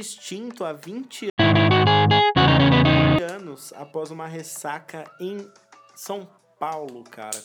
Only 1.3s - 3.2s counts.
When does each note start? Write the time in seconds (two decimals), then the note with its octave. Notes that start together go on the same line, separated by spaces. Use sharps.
1.39 G#2 D#3 E4
1.55 E4
1.71 F#4
1.87 G#4
2.11 G#4
2.36 E2 C#3 F#4
2.48 D#4
2.60 C#4
2.72 B3
2.85 D#4